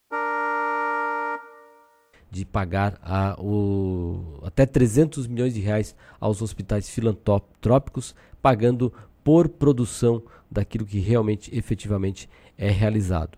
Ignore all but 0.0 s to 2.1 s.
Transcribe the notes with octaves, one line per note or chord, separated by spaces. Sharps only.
D4 A#4